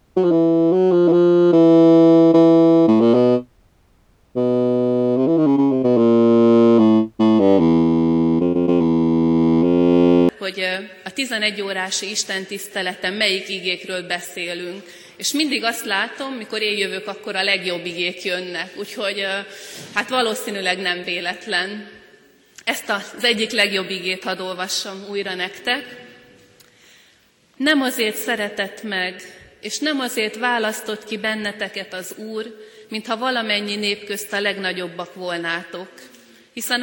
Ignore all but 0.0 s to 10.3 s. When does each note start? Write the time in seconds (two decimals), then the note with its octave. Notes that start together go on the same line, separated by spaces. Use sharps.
0.17 F#3
0.24 F3
0.31 E3
0.72 F#3
0.92 F3
1.08 E3
1.12 F3
1.53 E3
2.34 E3
2.88 A2
3.00 A#2
3.14 B2
4.36 B2
5.17 C3
5.27 E3
5.37 D#3
5.47 C#3
5.58 C#3
5.72 C3
5.84 B2
5.97 A#2
6.79 A2
7.19 A2
7.40 G2
7.59 E2
8.41 F2
8.55 F2
8.68 F2
8.81 E2
9.63 F2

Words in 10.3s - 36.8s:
hogy a 11 órási Isten tiszteleten melyik igékről beszélünk. És mindig azt látom, mikor én jövök, akkor a legjobb igék jönnek. Úgyhogy hát valószínűleg nem véletlen. Ezt az egyik legjobb igét hadd olvassam újra nektek. Nem azért szeretett meg, és nem azért választott ki benneteket az Úr, mintha valamennyi nép közt a legnagyobbak volnátok, hiszen